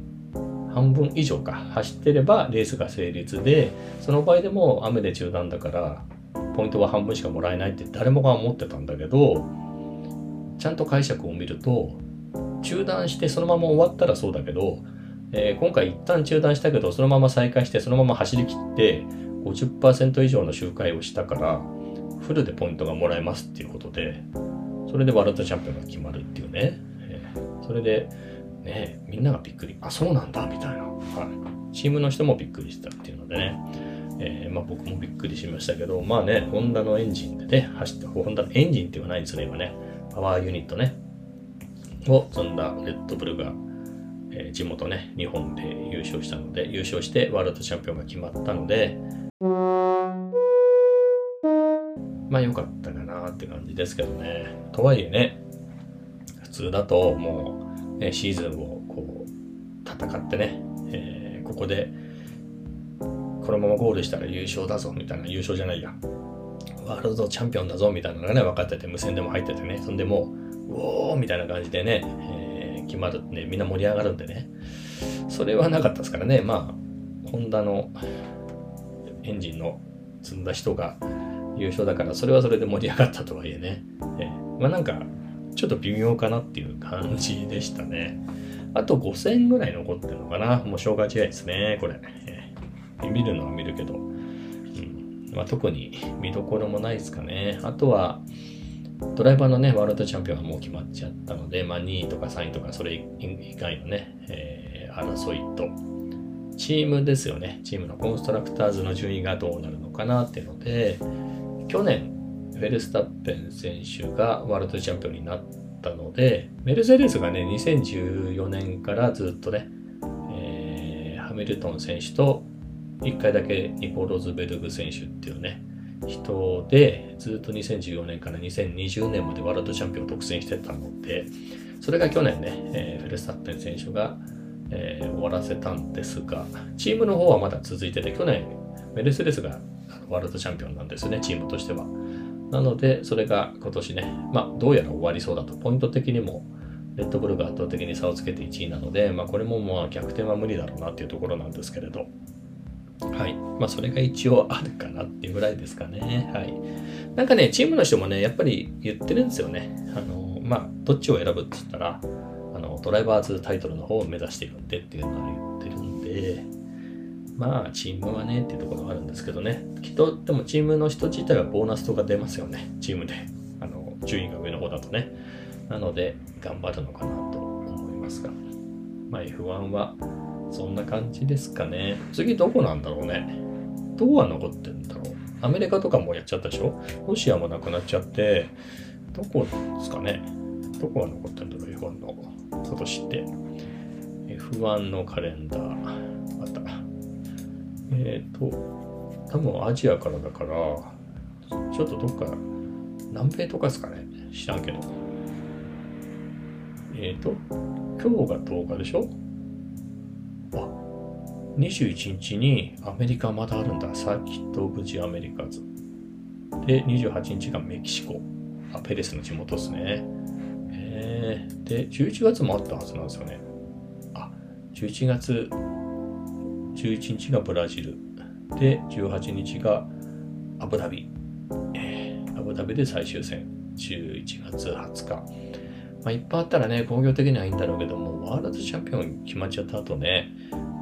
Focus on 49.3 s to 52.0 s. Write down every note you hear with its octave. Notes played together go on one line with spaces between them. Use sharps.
F#3
B4
D#4